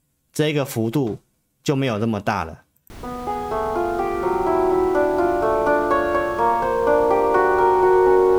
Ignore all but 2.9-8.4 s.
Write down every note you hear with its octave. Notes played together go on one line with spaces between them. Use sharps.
B3
G#4
A3
F4
G4
F#3
E4
E4
D4
F4
A3
D4
C#5
C#5
A#3
C5
D4
G4
F#4
A#4
F#4
C#4